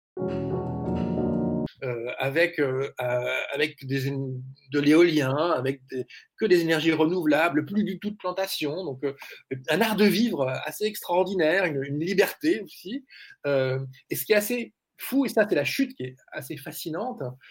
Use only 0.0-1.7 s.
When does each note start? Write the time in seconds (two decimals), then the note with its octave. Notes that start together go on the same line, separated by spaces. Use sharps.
0.17 E2 B2 G#3 C#4 F#4
0.50 E2 B2 G#3 C#4 F#4
0.84 F2 D3 F#3 A#3 D#4
1.17 F2 D3 F#3 A#3 D#4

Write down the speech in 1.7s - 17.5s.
euh, avec, euh, euh, avec des, de l'éolien, avec que des énergies renouvelables, plus du tout de plantation, donc un art de vivre assez extraordinaire, une, une liberté aussi. et ce qui est assez fou, et ça c'est la chute qui est assez fascinante,